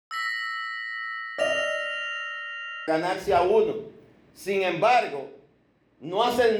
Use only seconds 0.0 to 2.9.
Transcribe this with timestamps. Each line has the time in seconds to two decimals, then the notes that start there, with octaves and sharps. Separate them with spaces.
0.11 E6 A#6 B6
1.38 D5 D#5 F6 A#6 F7